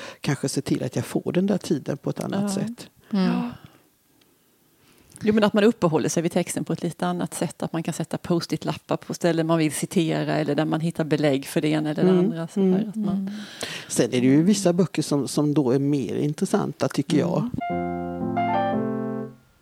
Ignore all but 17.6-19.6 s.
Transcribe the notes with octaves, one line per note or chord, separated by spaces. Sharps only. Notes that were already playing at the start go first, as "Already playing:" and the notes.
Already playing: F5
F2 F3 C4
A2 F3 C4
F5
A5
D5 G5
C3 A3 C4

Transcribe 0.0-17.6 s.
kanske ser till att jag får den där tiden på ett annat Ja. sätt. Jo men att man uppehåller sig vid texten på ett lite annat sätt. Att man kan sätta post-it-lappar på ställen man vill citera eller där man hittar belägg för det ena eller det Mm, andra. Så där, att man, Sen är det ju vissa böcker som, som då är mer intressanta tycker jag.